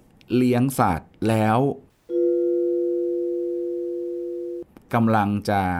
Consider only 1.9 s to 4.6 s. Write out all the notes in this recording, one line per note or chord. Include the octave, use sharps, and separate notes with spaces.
F4 B4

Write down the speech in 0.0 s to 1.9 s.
เลี้ยงสัตว์แล้ว